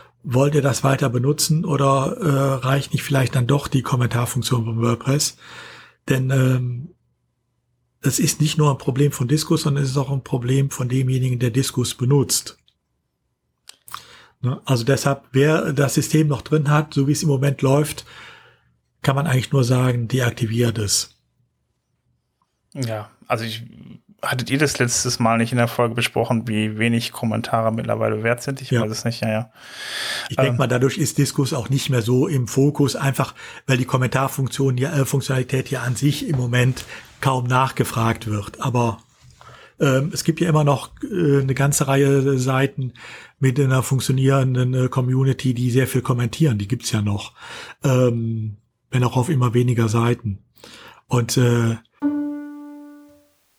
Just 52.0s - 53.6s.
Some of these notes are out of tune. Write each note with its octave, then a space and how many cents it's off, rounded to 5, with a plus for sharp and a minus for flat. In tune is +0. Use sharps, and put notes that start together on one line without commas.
D4 -10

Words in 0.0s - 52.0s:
wollt ihr das weiter benutzen oder äh, reicht nicht vielleicht dann doch die Kommentarfunktion von WordPress? Denn ähm, es ist nicht nur ein Problem von Diskus, sondern es ist auch ein Problem von demjenigen, der Diskus benutzt. Ne? Also deshalb, wer das System noch drin hat, so wie es im Moment läuft, kann man eigentlich nur sagen, deaktiviert es. Ja, also ich hattet ihr das letztes Mal nicht in der Folge besprochen, wie wenig Kommentare mittlerweile wert sind? Ich ja. weiß es nicht, ja, ja. Ich ähm, denke mal, dadurch ist Diskus auch nicht mehr so im Fokus, einfach weil die Kommentarfunktion ja, äh, Funktionalität ja an sich im Moment kaum nachgefragt wird. Aber ähm, es gibt ja immer noch äh, eine ganze Reihe Seiten mit einer funktionierenden äh, Community, die sehr viel kommentieren. Die gibt's ja noch, ähm, wenn auch auf immer weniger Seiten. Und äh,